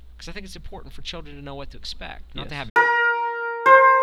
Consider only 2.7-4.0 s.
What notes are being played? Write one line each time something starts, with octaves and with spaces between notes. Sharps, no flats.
A#4
C5